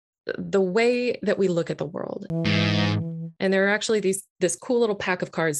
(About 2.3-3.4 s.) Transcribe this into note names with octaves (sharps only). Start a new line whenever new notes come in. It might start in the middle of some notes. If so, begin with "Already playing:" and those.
Already playing: E3
G#2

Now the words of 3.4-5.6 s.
And there are actually these this cool little pack of cards.